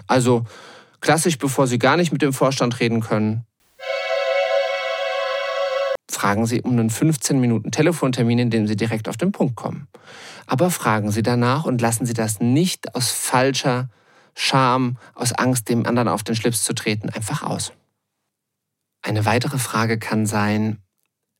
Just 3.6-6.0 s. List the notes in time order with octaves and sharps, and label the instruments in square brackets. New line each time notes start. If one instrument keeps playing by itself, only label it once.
[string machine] C5 C#5 E5 F#5 C#6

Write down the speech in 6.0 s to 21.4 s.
fragen Sie um einen 15 Minuten Telefontermin, in dem Sie direkt auf den Punkt kommen. Aber fragen Sie danach und lassen Sie das nicht aus falscher Scham, aus Angst, dem anderen auf den Schlips zu treten, einfach aus. Eine weitere Frage kann sein,